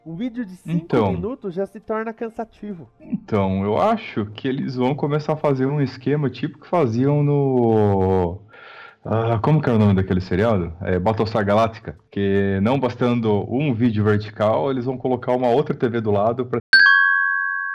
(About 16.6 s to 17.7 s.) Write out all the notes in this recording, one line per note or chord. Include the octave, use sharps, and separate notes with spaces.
G6
G#6
C#6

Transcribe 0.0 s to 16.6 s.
Um vídeo de 5 Então. minutos já se torna cansativo. Então, eu acho que eles vão começar a fazer um esquema tipo que faziam no. Ah, como que é o nome daquele seriado? É Battlestar Galactica. Que não bastando um vídeo vertical, eles vão colocar uma outra TV do lado pra